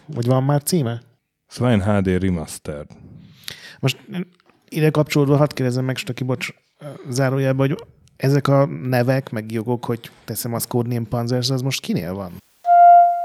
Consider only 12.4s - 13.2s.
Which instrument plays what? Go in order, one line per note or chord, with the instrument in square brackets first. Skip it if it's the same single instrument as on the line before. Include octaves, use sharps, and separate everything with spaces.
[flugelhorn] F5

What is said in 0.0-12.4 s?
Vagy van már címe? Swine HD Remastered. Most ide kapcsolódva hadd kérdezem meg, Stöki, bocs, zárójelben, hogy ezek a nevek, meg jogok, hogy teszem az Codename Panzers, az most kinél van?